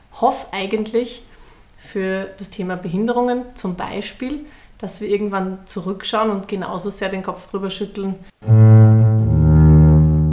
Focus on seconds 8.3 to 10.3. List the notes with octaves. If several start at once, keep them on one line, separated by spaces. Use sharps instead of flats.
A2
D#2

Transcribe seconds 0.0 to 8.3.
hoffe eigentlich, für das Thema Behinderungen zum Beispiel, dass wir irgendwann zurückschauen und genauso sehr den Kopf drüber schütteln,